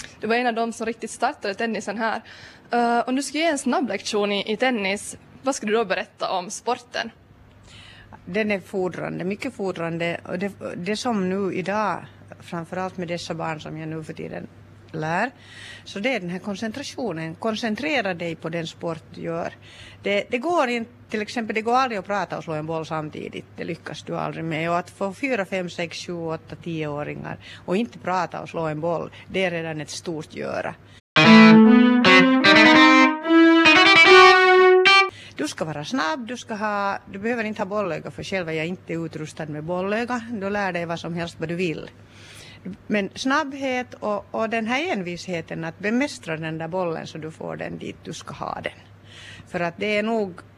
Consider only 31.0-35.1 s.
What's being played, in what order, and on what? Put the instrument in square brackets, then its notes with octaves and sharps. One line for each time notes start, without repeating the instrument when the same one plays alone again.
[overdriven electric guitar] D#3
[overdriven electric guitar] E3 [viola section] A3
[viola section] B3
[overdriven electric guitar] F#3 [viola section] C4
[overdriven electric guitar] G3 [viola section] D#4
[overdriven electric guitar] A3
B3
C4
[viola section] E4
[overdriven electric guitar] D#4
F#4
G4
E4
[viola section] F#4 [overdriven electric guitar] G4
[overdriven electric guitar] G4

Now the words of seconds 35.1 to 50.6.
Du ska vara snabb, du, ska ha, du behöver inte ha bollöga för själv är jag inte utrustad med bollöga. Du lär dig vad som helst vad du vill. Men snabbhet och, och den här envisheten att bemästra den där bollen så du får den dit du ska ha den. För att det är nog,